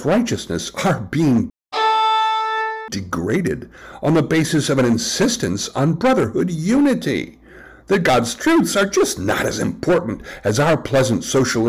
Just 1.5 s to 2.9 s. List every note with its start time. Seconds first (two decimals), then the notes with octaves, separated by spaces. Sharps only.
1.73 A4